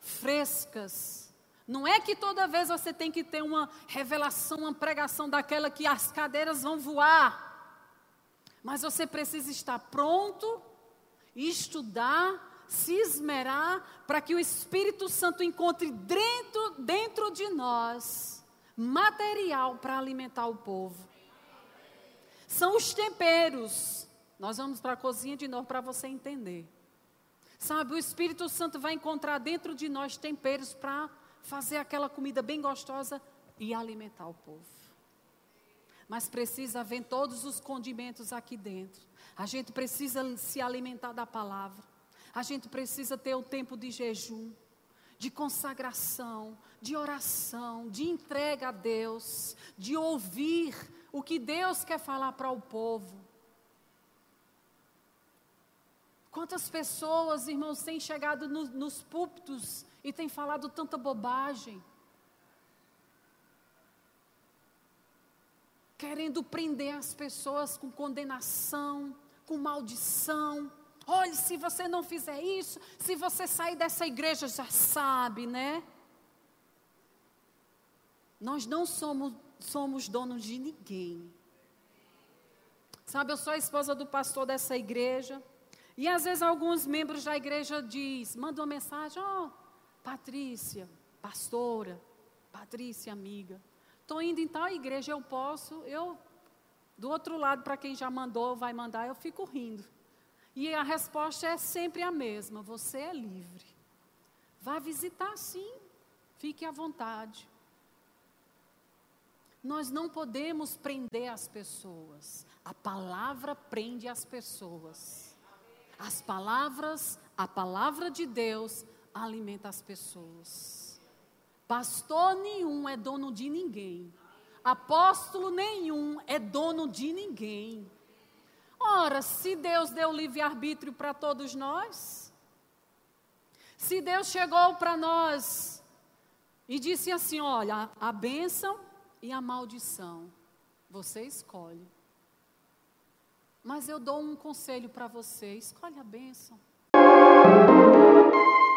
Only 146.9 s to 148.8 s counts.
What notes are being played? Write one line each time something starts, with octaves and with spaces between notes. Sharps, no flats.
D4 F4 G4 C5 C#5 G#5
F#3 G#3 G4 E5
A3 C4 D#4 A#4 C5
D4 E4 G#4 A#4
C6